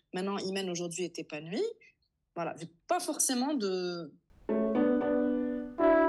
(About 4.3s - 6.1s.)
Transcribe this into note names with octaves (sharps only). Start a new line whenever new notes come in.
A3 C#4
B3 D4
B3 D4
D4 E4 F#4